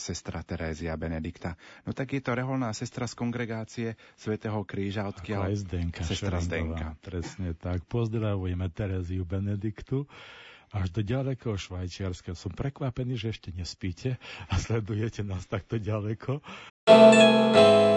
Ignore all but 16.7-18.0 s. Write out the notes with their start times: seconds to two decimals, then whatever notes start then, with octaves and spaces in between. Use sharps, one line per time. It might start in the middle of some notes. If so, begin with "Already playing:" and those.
16.88 C2 C3 E3 A3
17.12 A5
17.20 G#5
17.54 G#2 E3 C4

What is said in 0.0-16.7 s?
sestra Terézia Benedikta. No tak je to reholná sestra z kongregácie Svetého kríža, odkiaľ... Zdenka sestra Zdenka. Presne tak. Pozdravujeme Teréziu Benediktu až do ďalekého Švajčiarska. Som prekvapený, že ešte nespíte a sledujete nás takto ďaleko.